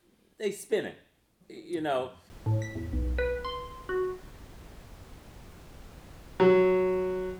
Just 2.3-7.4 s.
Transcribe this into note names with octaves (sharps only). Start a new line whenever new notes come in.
A2
B6
E2
B1
B4
C6
F#4
F#3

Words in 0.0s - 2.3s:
they spin it, you know.